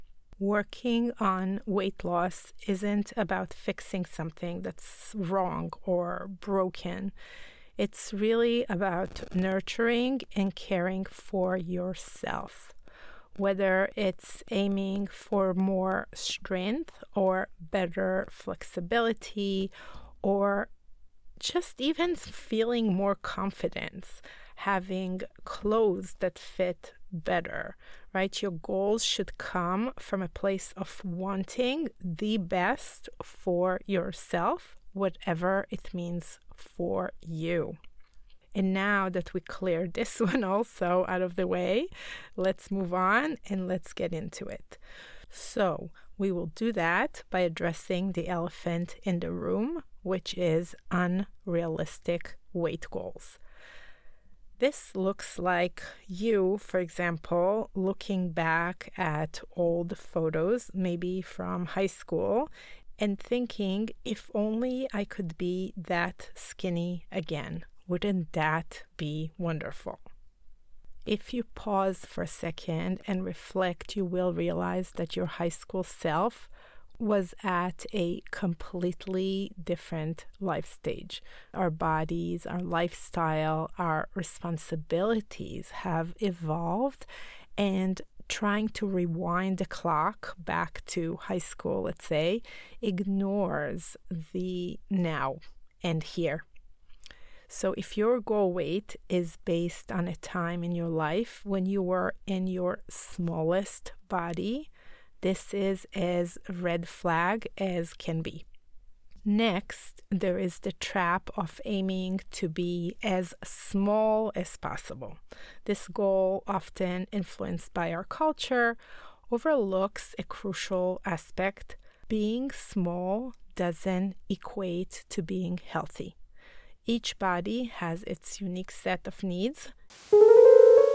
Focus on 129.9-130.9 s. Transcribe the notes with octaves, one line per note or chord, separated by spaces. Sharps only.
G#4
A4
A#4
B4
C5
C#5